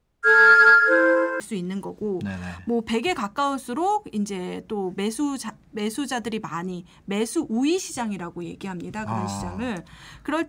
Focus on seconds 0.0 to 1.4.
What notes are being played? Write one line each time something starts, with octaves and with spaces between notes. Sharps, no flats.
A4 F6 G#6
E4 C5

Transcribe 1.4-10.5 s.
수 있는 거고 네네. 뭐 100에 가까울수록 이제 또 매수 자 매수자들이 많이 매수 우위 시장이라고 얘기합니다. 그런 아. 시장을. 그럴